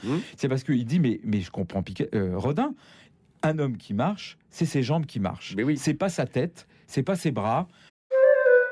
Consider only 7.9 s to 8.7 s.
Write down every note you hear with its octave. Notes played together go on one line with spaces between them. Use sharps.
C5
D5
C5
B4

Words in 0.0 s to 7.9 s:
Mmh. Mmh. C'est parce qu'il dit mais mais je comprends euh, Rodin, un homme qui marche, c'est ses jambes qui marchent. Mais oui. C'est pas sa tête, c'est pas ses bras,